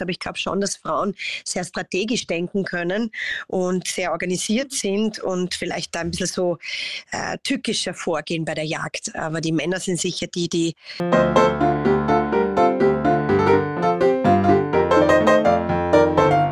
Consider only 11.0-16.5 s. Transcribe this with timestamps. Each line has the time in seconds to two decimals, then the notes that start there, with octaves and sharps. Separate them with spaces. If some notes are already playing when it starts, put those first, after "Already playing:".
Already playing: F3
11.12 D2 C5 D#5
11.36 D2 A4 C5
11.61 D3 F4
11.85 D2 G4
12.08 D3 F4 A4
12.32 G3 G4 A#4
12.57 C4 F4 A4
12.80 D2 G4
13.05 D3 F4
13.29 G2 G4
13.39 A4
13.46 G4 A#4
13.53 D3
13.77 F3
13.82 F4 A4
14.01 C4 G4
14.25 G2 F4
14.44 F4
14.48 D3 G4
14.73 F2 G4 A#4
14.91 A4 C5
14.96 D#3 D5
15.09 C5 D#5
15.21 A3
15.27 C5 D#5
15.45 F2 D5 F5
15.69 F2
15.93 D#3 A#4 D5
16.17 G1 A4 C5
16.31 F5